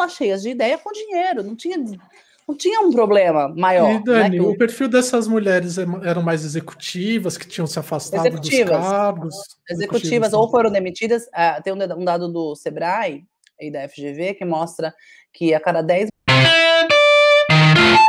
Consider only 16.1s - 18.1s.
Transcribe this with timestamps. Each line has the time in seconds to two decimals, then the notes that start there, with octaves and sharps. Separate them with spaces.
16.29 C3
16.44 E4
16.91 D5
17.50 D#3
17.76 A3 F4
17.95 A5